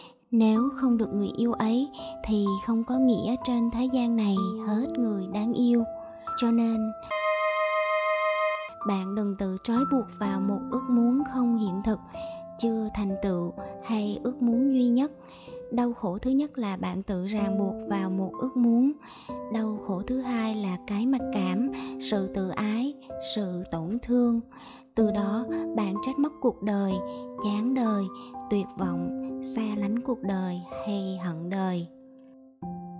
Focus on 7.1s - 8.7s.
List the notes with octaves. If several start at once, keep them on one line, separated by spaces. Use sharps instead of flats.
D#5 C6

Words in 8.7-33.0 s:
bạn đừng tự trói buộc vào một ước muốn không hiện thực, chưa thành tựu hay ước muốn duy nhất. Đau khổ thứ nhất là bạn tự ràng buộc vào một ước muốn. Đau khổ thứ hai là cái mặc cảm, sự tự ái, sự tổn thương. Từ đó, bạn trách móc cuộc đời, chán đời, tuyệt vọng xa lánh cuộc đời hay hận đời.